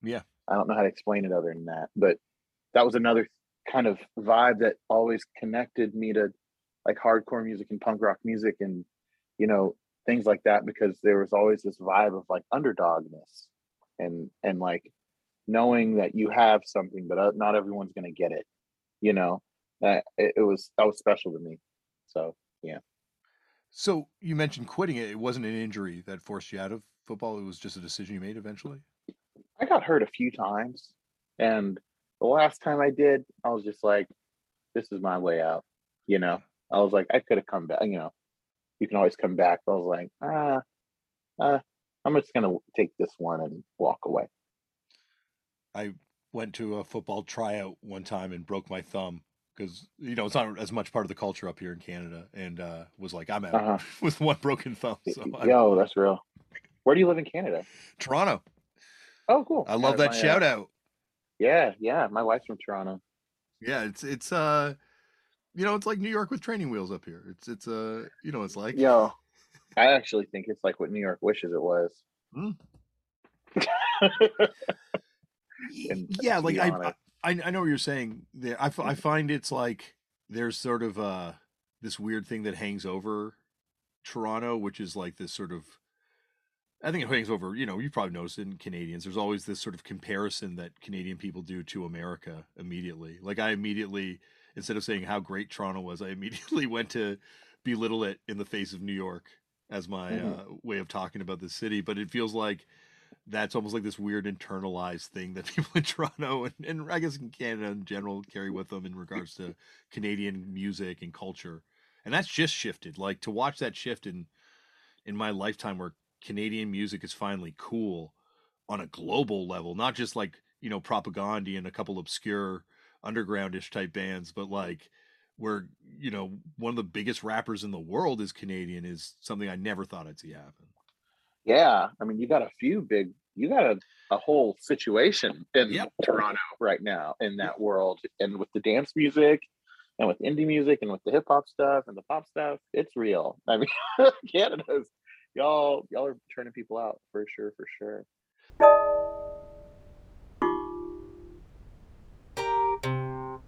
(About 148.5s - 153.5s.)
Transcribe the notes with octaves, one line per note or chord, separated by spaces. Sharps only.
E4 G#4 D5 D#5 A5 D#6
D#4 F4 G4 C#6 D6
G4 A#4 A#5
C3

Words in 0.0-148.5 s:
Yeah. I don't know how to explain it other than that, but that was another kind of vibe that always connected me to like hardcore music and punk rock music and you know things like that because there was always this vibe of like underdogness and and like knowing that you have something but uh, not everyone's going to get it you know uh, it, it was that was special to me so yeah so you mentioned quitting it. It wasn't an injury that forced you out of football. It was just a decision you made eventually. I got hurt a few times, and the last time I did, I was just like, "This is my way out." You know, I was like, I could have come back. You know, you can always come back. I was like, ah, uh, I'm just gonna take this one and walk away. I went to a football tryout one time and broke my thumb because you know it's not as much part of the culture up here in Canada, and uh, was like I'm out uh-huh. with one broken thumb. So Yo, I'm... that's real. Where do you live in Canada? Toronto. Oh, cool. I love that my, shout uh, out. Yeah, yeah. My wife's from Toronto. Yeah, it's it's uh, you know, it's like New York with training wheels up here. It's it's uh, you know, it's like. Yo, I actually think it's like what New York wishes it was. Mm. yeah, like I, I, I know what you're saying. There, I, f- I find it's like there's sort of uh this weird thing that hangs over Toronto, which is like this sort of. I think it hangs over. You know, you probably noticed in Canadians. There's always this sort of comparison that Canadian people do to America immediately. Like I immediately, instead of saying how great Toronto was, I immediately went to belittle it in the face of New York as my Mhm. uh, way of talking about the city. But it feels like that's almost like this weird internalized thing that people in Toronto and, and I guess in Canada in general carry with them in regards to Canadian music and culture. And that's just shifted. Like to watch that shift in in my lifetime where Canadian music is finally cool on a global level, not just like, you know, propaganda and a couple obscure undergroundish type bands, but like where, you know, one of the biggest rappers in the world is Canadian is something I never thought I'd see happen. Yeah, I mean, you got a few big, you got a, a whole situation in Yep. Toronto right now in that world, and with the dance music, and with indie music, and with the hip hop stuff and the pop stuff, it's real. I mean, Canada's y'all y'all are turning people out for sure, for sure.